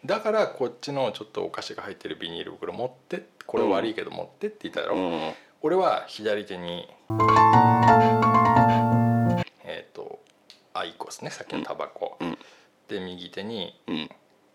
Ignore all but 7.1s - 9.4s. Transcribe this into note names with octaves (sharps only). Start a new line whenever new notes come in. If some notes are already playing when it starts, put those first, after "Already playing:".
Already playing: A2
A3 C6
C#6
A5 C6
A#2 F#5 A#5
A#5
A3 F5 A5
A3 C#6
C6
A#5
A#2 F5 A5
A#2
F3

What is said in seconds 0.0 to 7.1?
だからこっちのちょっとお菓子が入ってるビニール袋持ってこれ悪いけど持ってって言っただろ、うん。俺は左手に